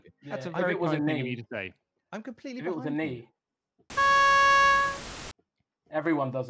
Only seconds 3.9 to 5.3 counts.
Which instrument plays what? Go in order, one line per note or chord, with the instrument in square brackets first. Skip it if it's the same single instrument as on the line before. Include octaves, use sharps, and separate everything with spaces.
[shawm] C#5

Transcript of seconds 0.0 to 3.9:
champion. That's a Yeah. If very it was a kind thing of you to say. I'm completely. If it was a behind you. knee,